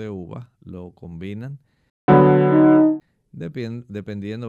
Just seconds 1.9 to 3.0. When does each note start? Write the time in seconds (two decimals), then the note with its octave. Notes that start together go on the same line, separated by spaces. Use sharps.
2.08 D3 F#3 B3
2.52 D#4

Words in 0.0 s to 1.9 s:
de uva, lo combinan,